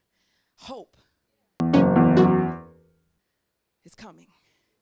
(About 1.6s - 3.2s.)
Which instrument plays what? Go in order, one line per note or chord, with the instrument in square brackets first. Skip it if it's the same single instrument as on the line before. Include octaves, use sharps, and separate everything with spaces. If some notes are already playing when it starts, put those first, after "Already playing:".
Already playing: [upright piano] E2
[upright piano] F#1 [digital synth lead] C#4
[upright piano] E2
[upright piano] F#2 [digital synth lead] F#4